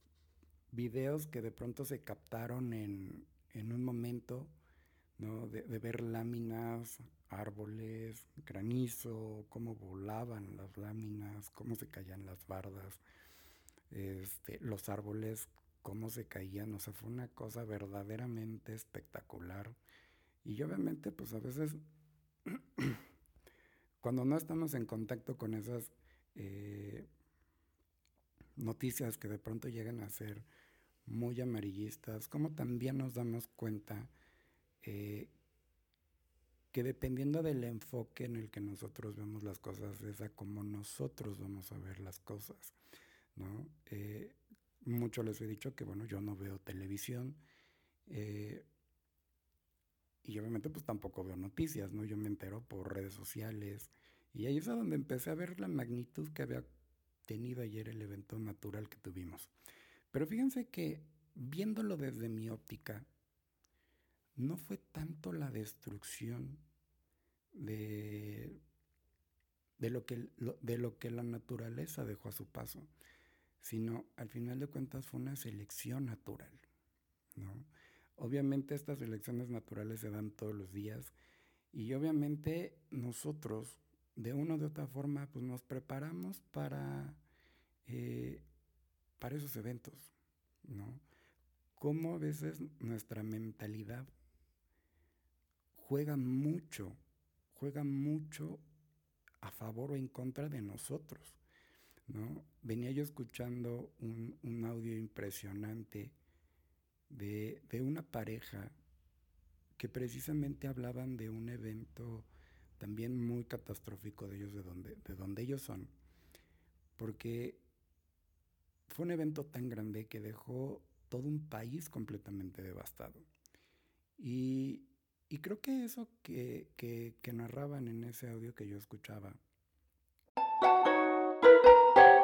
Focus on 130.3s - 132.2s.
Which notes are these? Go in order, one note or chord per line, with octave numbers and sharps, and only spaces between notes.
A5
F#4 E5 F#5 A5
D#4 F#4 C#5
E4 A#4 B4 B5
B4 A#5
G4 C5 C#5 F#5